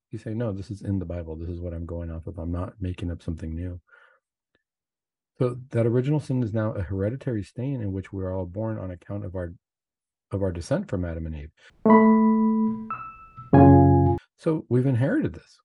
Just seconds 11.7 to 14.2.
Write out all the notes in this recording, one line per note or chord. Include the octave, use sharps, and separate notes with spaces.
A3 B5
E6
F#2 C#3 F4 G#5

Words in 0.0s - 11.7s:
He's saying, no, this is in the Bible. This is what I'm going off of. I'm not making up something new. So that original sin is now a hereditary stain in which we are all born on account of our of our descent from Adam and Eve.